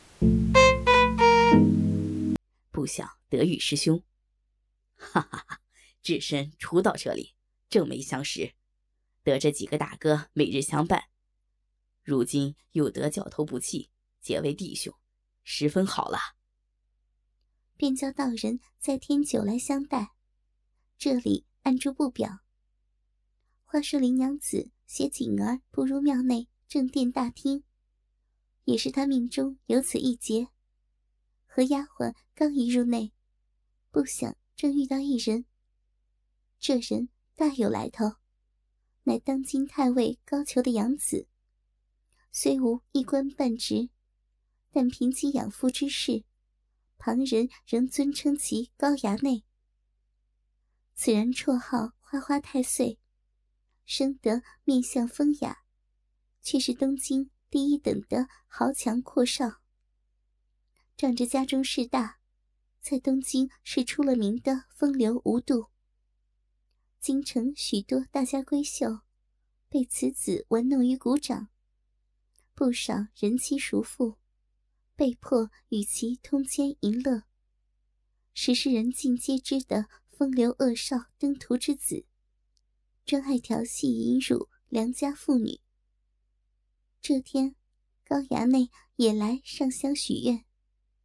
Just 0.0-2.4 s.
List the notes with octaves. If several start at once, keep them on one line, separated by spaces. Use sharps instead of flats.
C2 A#2 F3 A3
C5
B4
A#4
G2 E3 G#3 B3 D#4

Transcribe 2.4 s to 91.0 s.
不想得遇师兄。哈哈哈！智深初到这里，正没相识，得这几个大哥每日相伴，如今又得教头不弃，结为弟兄，十分好了。便叫道人再添酒来相待，这里按住不表。话说林娘子携锦儿步入庙内。正殿大厅，也是他命中有此一劫。和丫鬟刚一入内，不想正遇到一人。这人大有来头，乃当今太尉高俅的养子。虽无一官半职，但凭其养父之事，旁人仍尊称其高衙内。此人绰号花花太岁，生得面相风雅。却是东京第一等的豪强阔少，仗着家中势大，在东京是出了名的风流无度。京城许多大家闺秀，被此子玩弄于股掌，不少人妻熟妇，被迫与其通奸淫乐，实是人尽皆知的风流恶少登徒之子，专爱调戏淫辱良家妇女。这天，高衙内也来上香许愿。